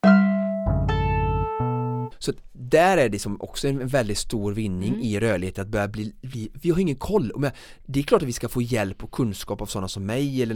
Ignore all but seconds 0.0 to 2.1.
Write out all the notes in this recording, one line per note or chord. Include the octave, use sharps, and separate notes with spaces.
G3 E5 C6 F6
G#1 F2 C#3
A4 A5
B2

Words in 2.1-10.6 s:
Så där är det som också en väldigt stor vinning Mm. i rörlighet att börja bli, vi, vi har ingen koll. Jag, det är klart att vi ska få hjälp och kunskap av sådana som mig eller